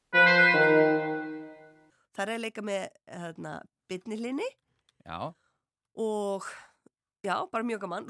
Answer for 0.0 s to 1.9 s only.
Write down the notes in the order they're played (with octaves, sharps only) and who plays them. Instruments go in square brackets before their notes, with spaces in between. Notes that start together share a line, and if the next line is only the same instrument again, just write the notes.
[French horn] F3 [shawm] B4
[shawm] C5
B4
[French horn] D#3